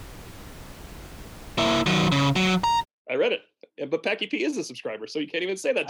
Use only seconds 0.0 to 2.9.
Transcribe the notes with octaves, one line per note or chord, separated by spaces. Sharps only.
A#3 E4
D#3 F#3
C#3
F#3
A#5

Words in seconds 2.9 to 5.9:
I read it, but Packy P is a subscriber, so you can't even say that.